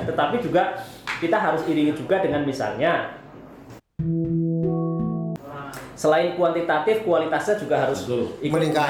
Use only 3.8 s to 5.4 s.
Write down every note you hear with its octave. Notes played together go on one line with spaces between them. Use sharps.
E3
E3
F#4
A3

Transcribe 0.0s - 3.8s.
Tetapi juga kita harus iringi juga dengan misalnya